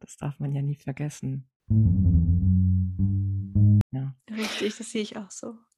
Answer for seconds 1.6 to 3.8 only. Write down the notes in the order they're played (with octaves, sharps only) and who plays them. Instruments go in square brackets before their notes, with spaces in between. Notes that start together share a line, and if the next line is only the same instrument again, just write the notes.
[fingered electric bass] A2
F2
F#2
F2
E2
F2
F#2
G2
G#2